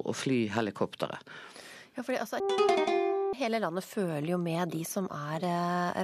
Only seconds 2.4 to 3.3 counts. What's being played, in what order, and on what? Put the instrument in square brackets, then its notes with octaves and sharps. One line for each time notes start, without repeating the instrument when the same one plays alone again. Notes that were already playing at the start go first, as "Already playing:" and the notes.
Already playing: [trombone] G4
[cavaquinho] B4
G#4
F4
D#4
[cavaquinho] F4 [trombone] G4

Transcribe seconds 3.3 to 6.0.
Hele landet føler jo med de som er eh,